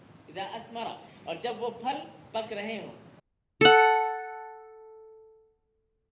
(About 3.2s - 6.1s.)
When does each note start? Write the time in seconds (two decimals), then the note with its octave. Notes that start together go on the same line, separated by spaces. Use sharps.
3.61 A4 F#5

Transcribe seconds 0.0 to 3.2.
اسمرا اور جب وہ پھل پک رہے ہوں،